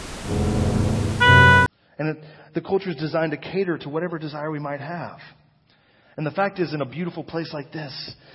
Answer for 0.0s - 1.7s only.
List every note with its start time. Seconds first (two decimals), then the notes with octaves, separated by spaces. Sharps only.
0.23 F1 E2 G#2
1.21 F#2 C3 B4